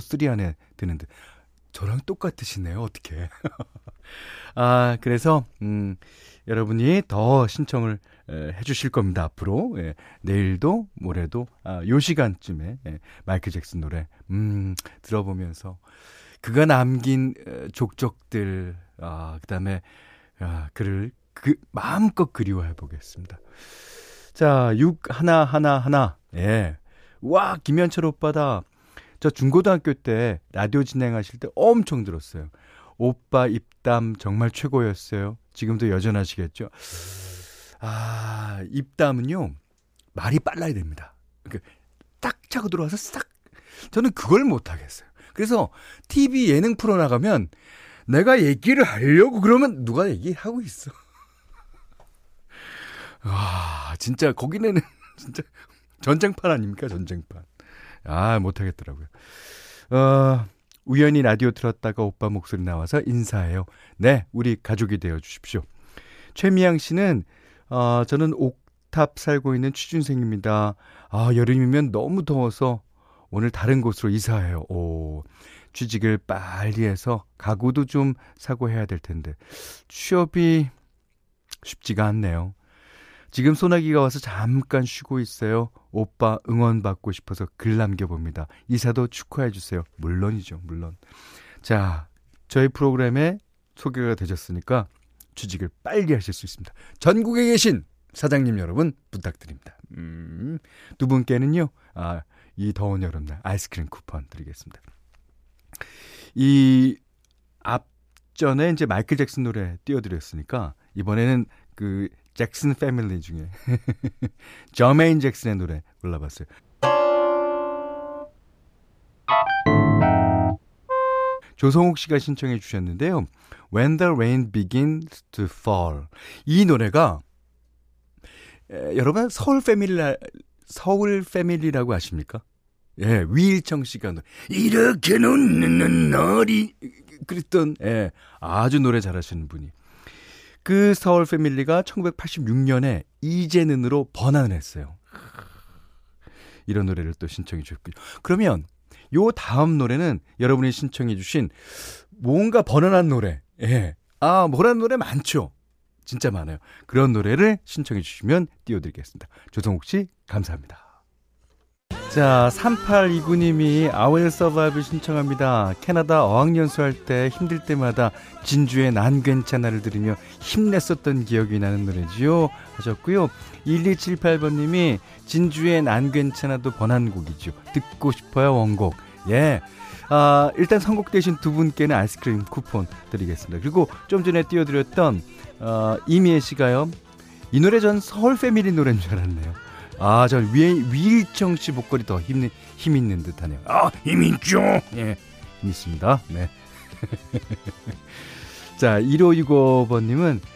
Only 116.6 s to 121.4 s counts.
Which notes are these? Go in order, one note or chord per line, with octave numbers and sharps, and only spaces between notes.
C#4 D4 F4
E5 F5 A5 B5 C#6 D#6
G5 G6
G#1 A2 D3 A3 C6 B6
F2 G#2 D#4 E5 F#5 G5
C5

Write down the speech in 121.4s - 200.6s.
조성욱 씨가 신청해 주셨는데요. When the Rain Begins to Fall 이 노래가 에, 여러분 서울 패밀리 서울 패밀리라고 아십니까? 예, 위일청 씨가 노래 이렇게 웃는 날이 그랬던 예, 아주 노래 잘하시는 분이 그 서울 패밀리가 1986년에 이재는으로 번안을 했어요. 이런 노래를 또 신청해 주셨군요. 그러면 요 다음 노래는 여러분이 신청해 주신 뭔가 번안한 노래. 예. 아, 뭐라는 노래 많죠. 진짜 많아요. 그런 노래를 신청해 주시면 띄워드리겠습니다. 조성욱 씨, 감사합니다. 자, 3829님이 아웰 서바이브 신청합니다. 캐나다 어학연수 할때 힘들 때마다 진주의 난 괜찮아를 들으며 힘냈었던 기억이 나는 노래지요. 하셨고요. 1278번님이 진주의 난 괜찮아도 번안곡이죠. 듣고 싶어요, 원곡. 예. 아, 일단 선곡되신 두 분께는 아이스크림 쿠폰 드리겠습니다. 그리고 좀 전에 띄워드렸던, 어, 이미애 씨가요. 이 노래 전 서울 패밀리 노래인 줄 알았네요. 아, 저 위, 위일청 씨 목걸이 더 힘, 힘 있는 듯 하네요. 아, 힘 있죠? 예, 힘 있습니다. 네. 자, 1565번님은,